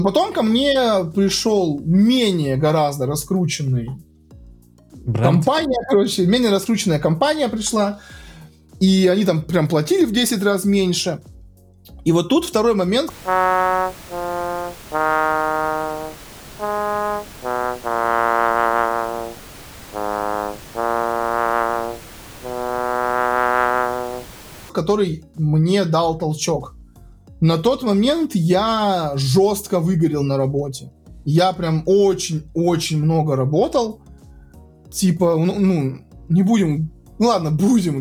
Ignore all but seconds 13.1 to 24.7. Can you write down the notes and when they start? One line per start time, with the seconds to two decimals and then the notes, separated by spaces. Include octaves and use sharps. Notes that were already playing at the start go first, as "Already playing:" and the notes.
13.27 F#3
14.11 F3
14.94 D#3
16.61 G#3
17.44 B2
17.85 A#2
19.94 G#2
20.77 A#2
22.44 B2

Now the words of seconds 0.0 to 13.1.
потом ко мне пришел менее гораздо раскрученный Бренд. компания, короче, менее раскрученная компания пришла, и они там прям платили в 10 раз меньше. И вот тут второй момент,